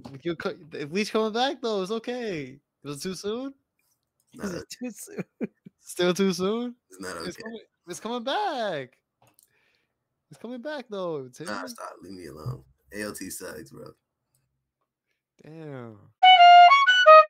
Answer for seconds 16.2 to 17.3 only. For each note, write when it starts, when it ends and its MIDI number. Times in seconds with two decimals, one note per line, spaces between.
16.22 16.37 78
16.37 16.67 77
16.69 16.81 85
16.86 17.01 90
17.06 17.19 75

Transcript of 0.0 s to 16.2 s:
you co- if Bleach coming back though, it's okay. Was it too soon? Is Nah, it too soon? Still too soon? it's not It's okay. coming. It's coming back. It's coming back though. Nah, stop. Leave me alone. AOT sucks, bro. Damn.